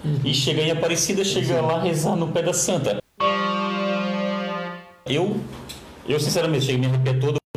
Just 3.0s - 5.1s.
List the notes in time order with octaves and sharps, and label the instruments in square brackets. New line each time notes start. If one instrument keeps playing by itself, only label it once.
[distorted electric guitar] F3 [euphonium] G3 [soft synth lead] D5 [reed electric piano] C#6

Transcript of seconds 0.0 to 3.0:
e chegar em Aparecida, chegar lá rezar no pé da Santa.